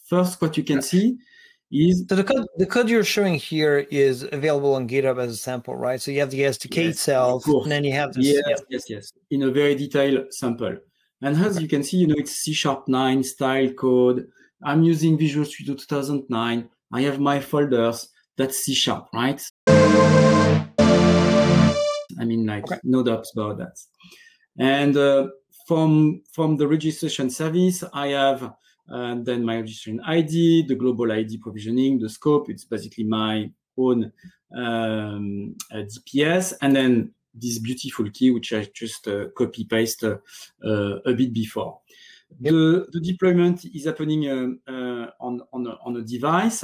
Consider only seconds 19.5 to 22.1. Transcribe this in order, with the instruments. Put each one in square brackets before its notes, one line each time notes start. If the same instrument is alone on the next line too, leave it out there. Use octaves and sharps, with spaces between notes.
[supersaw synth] G2 D#3 A3 C5
F2 D3 F3 A3 D5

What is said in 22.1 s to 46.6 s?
I mean, like okay. no doubts about that. And uh, from from the registration service, I have uh, then my registration ID, the global ID provisioning, the scope. It's basically my own um, uh, DPS, and then this beautiful key, which I just uh, copy paste uh, a bit before. Yep. The, the deployment is happening uh, on, on, a, on a device.